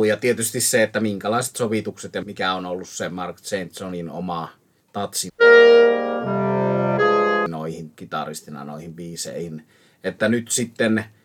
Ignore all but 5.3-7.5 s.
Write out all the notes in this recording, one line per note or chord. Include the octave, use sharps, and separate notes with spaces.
G#2 G3 A#3 A#4
F2 C3 G3
G2 F3 G#3 G#4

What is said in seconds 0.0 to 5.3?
Ja tietysti se, että minkälaiset sovitukset ja mikä on ollut se Mark. Johnin oma tatsi